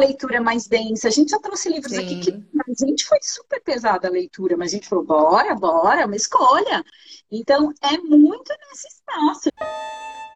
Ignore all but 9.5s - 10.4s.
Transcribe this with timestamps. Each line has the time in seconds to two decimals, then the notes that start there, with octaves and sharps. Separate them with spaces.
9.61 D#5 A5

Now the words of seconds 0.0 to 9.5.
leitura mais densa. A gente já trouxe livros Sim. aqui que a gente foi super pesada a leitura, mas a gente falou, bora, bora, é uma escolha. Então, é muito nesse espaço.